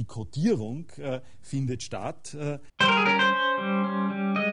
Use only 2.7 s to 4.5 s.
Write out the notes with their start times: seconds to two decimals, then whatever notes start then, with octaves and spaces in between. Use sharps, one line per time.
2.80 G3 C5
2.88 A#4
2.97 G#4
3.06 C#4 A#4
3.19 C5
3.32 C#4
3.58 G3
3.84 C#4
4.10 G3
4.36 G#3 D#5